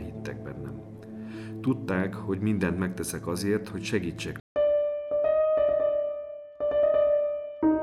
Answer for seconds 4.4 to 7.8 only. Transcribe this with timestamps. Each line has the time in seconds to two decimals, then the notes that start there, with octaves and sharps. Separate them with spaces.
4.56 D5
5.11 D5
5.24 D#5
5.57 D5
5.69 D#5
5.80 D5
6.60 D5
6.71 D5
6.83 D#5
6.94 D5
7.63 D#4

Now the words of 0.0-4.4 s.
hittek bennem. Tudták, hogy mindent megteszek azért, hogy segítsek